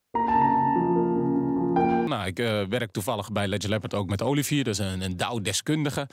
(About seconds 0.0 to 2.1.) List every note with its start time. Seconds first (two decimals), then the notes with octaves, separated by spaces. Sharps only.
0.14 A#3 A#5
0.28 A5
0.34 C#3
0.41 A#5
0.55 C#3
0.76 F3
0.96 A#3
1.16 C#3
1.35 C#3
1.56 F3
1.76 A#3 G5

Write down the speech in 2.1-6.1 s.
Nou, ik uh, werk toevallig bij Ledger Leopard ook met Olivier, dus een, een DAO-deskundige.